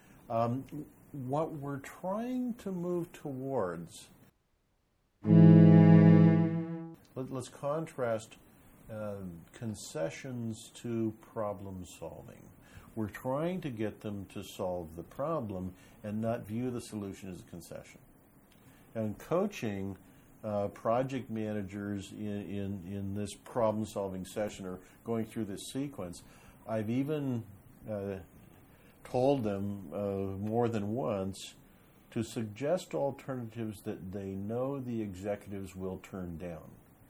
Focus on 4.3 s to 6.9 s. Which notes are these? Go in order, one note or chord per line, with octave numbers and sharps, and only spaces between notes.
G#2 E3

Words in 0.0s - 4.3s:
Um, what we're trying to move towards,